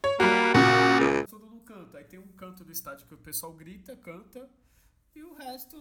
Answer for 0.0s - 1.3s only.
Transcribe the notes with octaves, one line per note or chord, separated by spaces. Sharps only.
C#5
G3 A#3 F#4
A#2 C#3 F#4
C#2